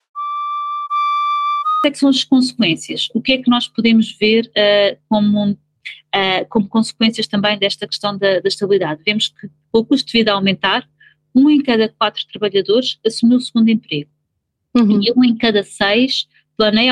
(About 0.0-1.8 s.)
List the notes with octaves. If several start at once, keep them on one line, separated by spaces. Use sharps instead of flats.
D6
D6
D#6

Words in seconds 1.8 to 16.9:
é que são as consequências? O que é que nós podemos ver como uh, como consequências também desta questão da, da, estabilidade. Vemos que o custo de vida a aumentar, um em cada quatro trabalhadores assumiu o segundo emprego uhum. e um em cada seis planeia